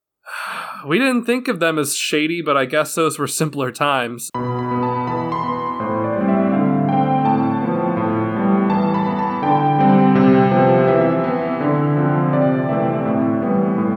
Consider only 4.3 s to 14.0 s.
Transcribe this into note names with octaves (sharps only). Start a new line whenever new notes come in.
B2 B5
B5
B3
A5
E3 B5
C6
B3
A2 C5
D5
G3 C4
E5
D3 F5
A3 C4 G5
A2 A5
F3 B3
A2
G3 B3
E3 A5
B5
B3
A5
D3 G5
G3 C4
C3
F3 B3
E3 E5
B3
D3
F3 C4
C3 D5
E3 A3 C4 E5
A2
E3 G3 B3
A2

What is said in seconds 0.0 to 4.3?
We didn't think of them as shady, but I guess those were simpler times.